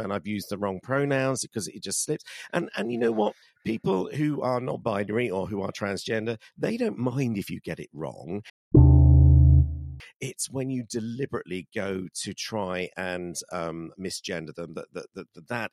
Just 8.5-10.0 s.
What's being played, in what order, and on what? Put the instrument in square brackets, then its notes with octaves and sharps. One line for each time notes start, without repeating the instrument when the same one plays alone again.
[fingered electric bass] D#2 C3 D4